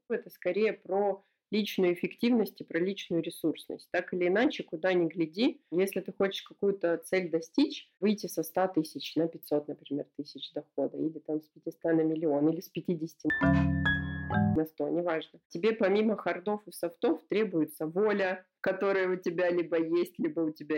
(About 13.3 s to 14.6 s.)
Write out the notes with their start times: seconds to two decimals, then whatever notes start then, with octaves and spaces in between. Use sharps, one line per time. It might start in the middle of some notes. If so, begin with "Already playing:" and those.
Already playing: A6
13.41 E2 D3 F#3 C#4
13.86 G#6
14.30 G#2 E3 G#3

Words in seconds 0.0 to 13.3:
Это скорее про личную эффективность и про личную ресурсность. Так или иначе, куда ни гляди, если ты хочешь какую-то цель достичь, выйти со 100 тысяч на 500, например, тысяч дохода, или там с 500 на миллион, или с 50